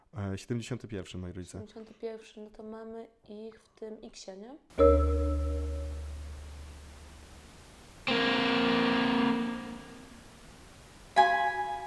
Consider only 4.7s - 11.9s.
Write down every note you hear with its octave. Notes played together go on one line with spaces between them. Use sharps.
D2 D4 A#4 C#5 E6
A#3 C4
F#4 F5 G#5 B5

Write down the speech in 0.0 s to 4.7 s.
e, 71 moi rodzice. 71, no to mamy ich w tym X-ie, nie?